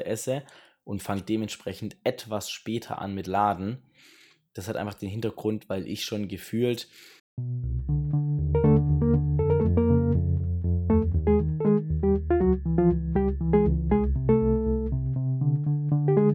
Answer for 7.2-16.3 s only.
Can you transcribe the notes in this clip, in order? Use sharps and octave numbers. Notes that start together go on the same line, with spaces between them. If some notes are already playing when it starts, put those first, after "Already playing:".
B2
C2
D3
D3
D#2
A#4
D3 A3 A4
D#2
A#3 A#4
D3
F2 A4
A#4
A3 A4
F2
A#3 A#4
C#3
F2
F2
F2
D#2 A3 A4
D#2
G#3 G#4
D#3
A4
D#3 G#3 G#4
D#2
G3 G4
D#2
F4
C#2 F#3 F#4
E3
F3 F4
C#2
C#2 G3 G4
E3
G#3 G#4
C#2
C2 G#3 G#4
C3
A3 A4
C2
C2
C3
C3
D3
D3
D3
G4
G#3 G#4